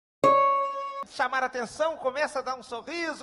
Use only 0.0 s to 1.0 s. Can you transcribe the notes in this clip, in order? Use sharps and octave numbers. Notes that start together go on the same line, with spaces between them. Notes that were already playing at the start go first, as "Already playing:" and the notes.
C#5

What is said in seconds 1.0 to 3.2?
de chamar a atenção, começa a dar um sorriso,